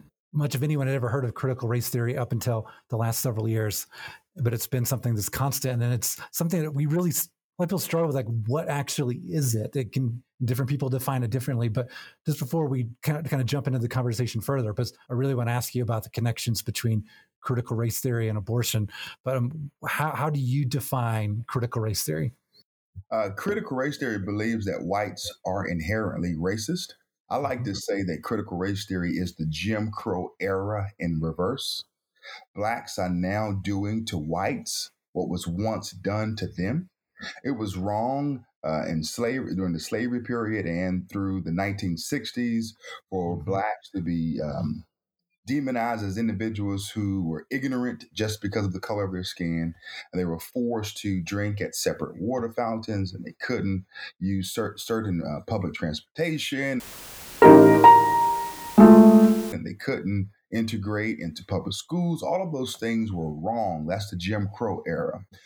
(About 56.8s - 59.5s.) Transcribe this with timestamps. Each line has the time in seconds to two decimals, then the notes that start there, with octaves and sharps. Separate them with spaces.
57.42 A1 D#4 G4 A#4
57.84 A#5
58.78 G#3 A3 F4